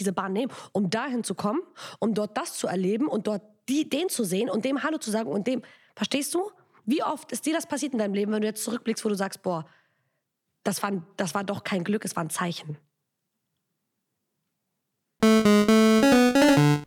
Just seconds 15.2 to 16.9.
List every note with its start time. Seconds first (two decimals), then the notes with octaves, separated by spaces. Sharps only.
15.23 A3
15.45 G#3
15.68 A3
16.03 C#4
16.12 B3
16.34 C#4
16.42 D4
16.48 C#4
16.57 D3